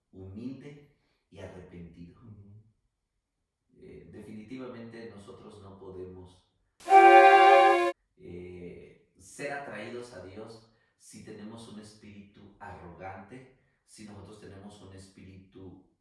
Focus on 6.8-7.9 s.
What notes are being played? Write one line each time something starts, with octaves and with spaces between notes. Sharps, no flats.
F4 G4 C#5 G5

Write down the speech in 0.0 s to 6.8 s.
humilde y arrepentido. Eh, definitivamente nosotros no podemos